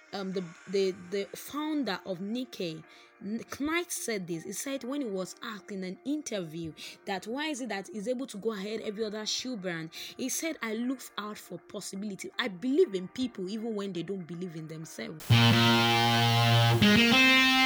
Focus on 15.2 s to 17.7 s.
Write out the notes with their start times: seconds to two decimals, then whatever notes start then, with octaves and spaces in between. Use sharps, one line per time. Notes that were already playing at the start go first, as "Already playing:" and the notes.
15.31 A#2
15.53 A#2
16.82 G#3
16.96 A#3
17.12 C4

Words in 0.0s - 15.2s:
um, the, the the founder of Nike, Knight said this. He said when he was asked in an interview that why is it that he's able to go ahead every other shoe brand, he said, I look out for possibility. I believe in people even when they don't believe in themselves.